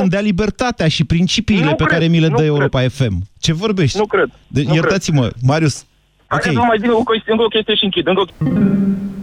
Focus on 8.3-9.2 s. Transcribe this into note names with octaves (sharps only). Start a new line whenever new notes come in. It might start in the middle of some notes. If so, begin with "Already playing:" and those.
D#3
C4
F3
G#3
G3